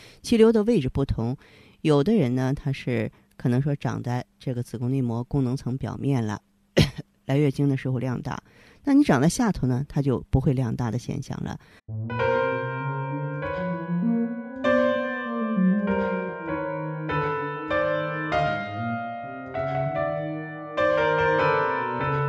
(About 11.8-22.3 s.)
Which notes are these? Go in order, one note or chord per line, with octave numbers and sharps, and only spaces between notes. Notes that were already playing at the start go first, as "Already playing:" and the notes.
A2
A#2
B4
B2 A#4 C5
C3
B2
C3
C#3
D3
D#3 B4 C#5
F3
E3
F3
A#3
B3
C4
B3 C5 D5
B3
A#3
A3
F#3
G#3
G3 A#4 C5
F#3
E3
D#3 B4 C#5
D3 A4 B4
C#3
D3
D#3
C5 D5
D3 D#5 F5
G#2
G2
G#2
A#2
C3
C#3 E5 F#5
E5 F#5
D#3
D5 E5
C5 D5
A#4 C5
A#4 C5
D3 A4 B4
C#3
C3
B2
C#3 A4 B4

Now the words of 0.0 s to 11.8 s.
肌瘤的位置不同。有的人呢，他是。可能说长在这个子宫内膜功能层表面了，来月经的时候量大，那你长在下头呢，它就不会量大的现象了。